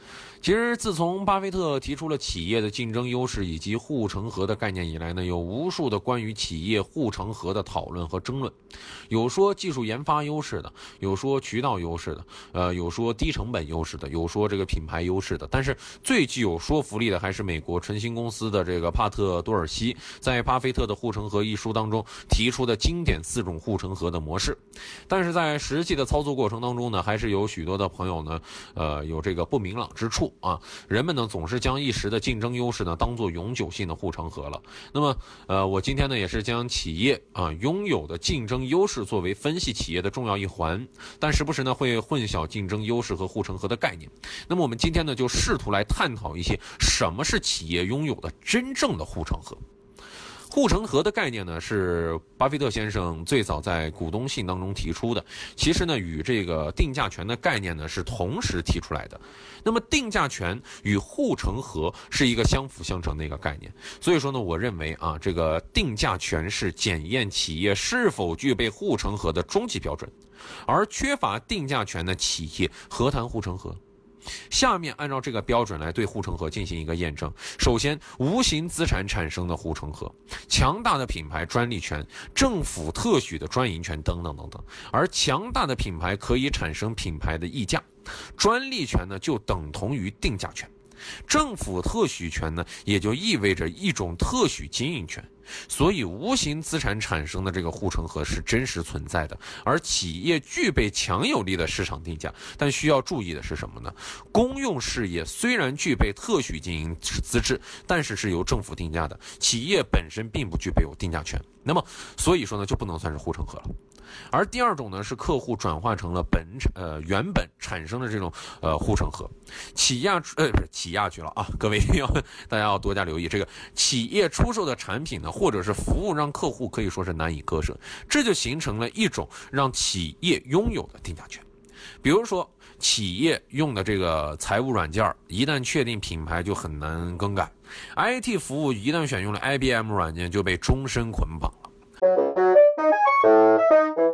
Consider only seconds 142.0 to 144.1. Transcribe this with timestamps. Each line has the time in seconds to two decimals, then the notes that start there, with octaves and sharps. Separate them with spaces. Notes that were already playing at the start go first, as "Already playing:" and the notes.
142.02 F#3
142.16 C#2
142.36 F#3
142.54 D5
142.77 D#4
142.92 G#5
143.06 C#6
143.23 A2
143.58 E5
143.71 D#4
143.97 E3